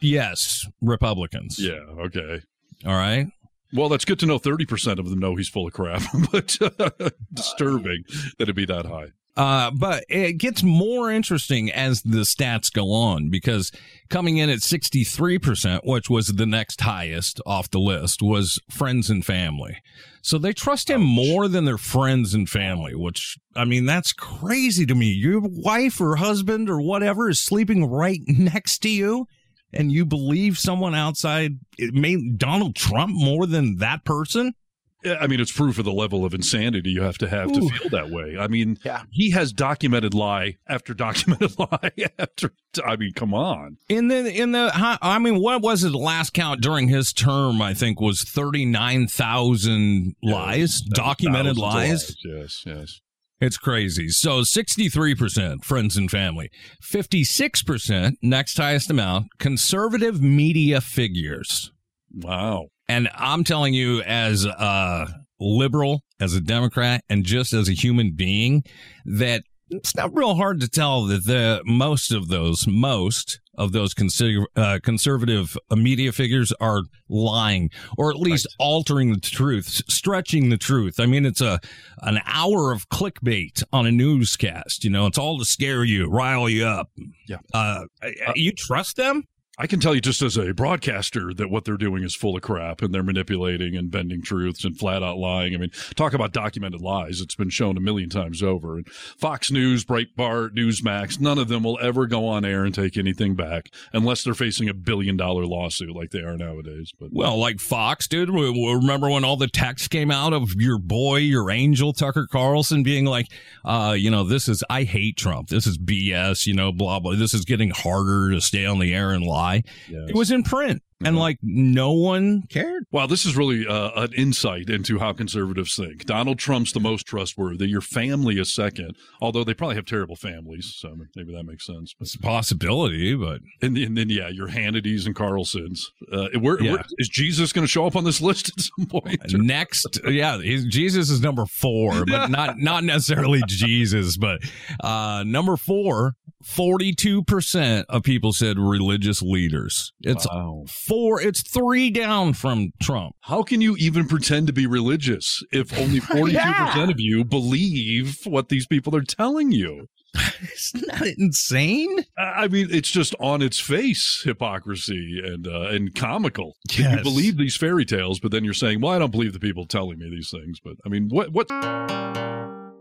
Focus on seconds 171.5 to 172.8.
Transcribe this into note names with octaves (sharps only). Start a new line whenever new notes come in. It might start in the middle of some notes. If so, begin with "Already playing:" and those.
Already playing: C#4
A#2
G3
A#2